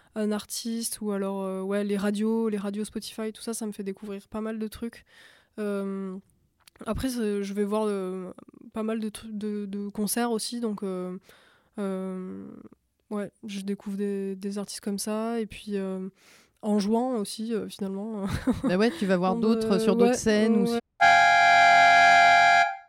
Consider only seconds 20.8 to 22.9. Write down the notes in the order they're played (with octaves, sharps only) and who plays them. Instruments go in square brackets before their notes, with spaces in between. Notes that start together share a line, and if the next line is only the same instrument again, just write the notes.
[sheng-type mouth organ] F5 G5 G#5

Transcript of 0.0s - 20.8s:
un artiste ou alors euh, ouais, les radios, les radios Spotify, tout ça, ça me fait découvrir pas mal de trucs. Euh, après, je vais voir euh, pas mal de, tru- de, de concerts aussi, donc euh, euh, ouais, je découvre des, des artistes comme ça et puis en jouant aussi finalement. Bah ouais, tu vas voir On, d'autres sur d'autres ouais, scènes ou sur.